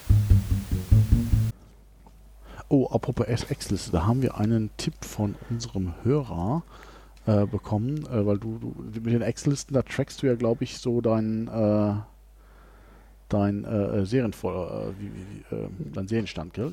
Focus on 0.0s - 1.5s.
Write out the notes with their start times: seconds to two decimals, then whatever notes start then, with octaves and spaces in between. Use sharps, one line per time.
0.10 G#2
0.30 G2
0.51 G2
0.72 F#2
0.92 A2
1.12 A#2
1.32 A2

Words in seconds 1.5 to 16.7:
Oh, apropos Ex-Liste, da haben wir einen Tipp von unserem Hörer äh, bekommen, äh, weil du, du mit den Ex-Listen, da trackst du ja, glaube ich, so dein, äh, dein äh, Serienvoll, äh, wie, wie, äh, dein Serienstand, gell?